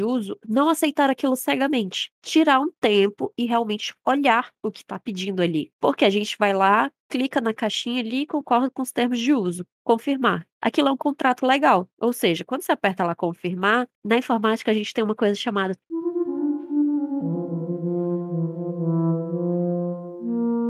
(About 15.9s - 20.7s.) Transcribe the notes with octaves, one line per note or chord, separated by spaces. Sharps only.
E4
F4
F4
C#4
D4
D4
D4
C#4
C#4
E3
F3
E3
F3
F3
E3
F3
E3
F3
A#3